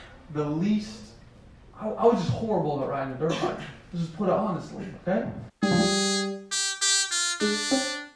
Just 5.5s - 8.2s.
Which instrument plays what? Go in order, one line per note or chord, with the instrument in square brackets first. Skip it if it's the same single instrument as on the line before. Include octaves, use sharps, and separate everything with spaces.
[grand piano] G3 [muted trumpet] G#4
[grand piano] F3
G3
[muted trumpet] G4
G4
F4
[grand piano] G#3 [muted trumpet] D4
[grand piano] C4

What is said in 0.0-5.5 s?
the least. I, I was just horrible at riding a dirt bike. Let's just put it honestly, okay?